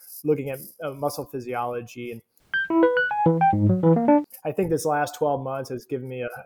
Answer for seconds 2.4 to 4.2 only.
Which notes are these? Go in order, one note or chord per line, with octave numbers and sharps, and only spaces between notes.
G6
E4
B4
F#6
G#5
E3
G5
G#2
F#3
E3
A#3
D4